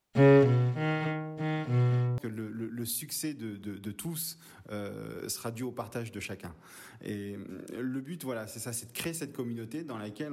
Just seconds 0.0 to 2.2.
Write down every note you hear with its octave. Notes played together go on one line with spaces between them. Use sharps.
C#3
B2
D#3
D#3
B2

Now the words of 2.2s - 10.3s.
que le, le, succès de, de, de tous euh, sera dû au partage de chacun. Et le but, voilà, c'est ça, c'est de créer cette communauté dans laquelle